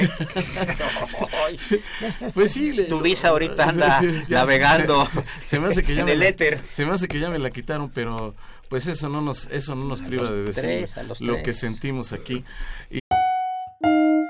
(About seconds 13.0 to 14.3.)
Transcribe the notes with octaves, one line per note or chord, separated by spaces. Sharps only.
F#5
D#4 F5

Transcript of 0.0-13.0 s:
¿eh? Pues sí, le- Tu visa ahorita anda Ya- navegando se me hace que ya en el la- éter. Se me hace que ya me la quitaron, pero pues eso no nos eso no nos priva de decir tres, lo tres. que sentimos aquí y,